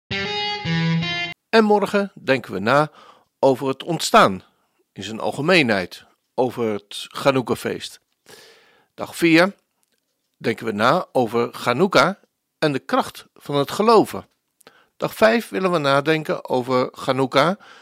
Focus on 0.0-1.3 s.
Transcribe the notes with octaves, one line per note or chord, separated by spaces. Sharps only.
G3
G#4
E3
F4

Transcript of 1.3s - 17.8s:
en morgen denken we na over het ontstaan in zijn algemeenheid, over het Ganoukafeest. Dag 4 denken we na over Chanukka en de kracht van het geloven. Dag 5 willen we nadenken over Chanukka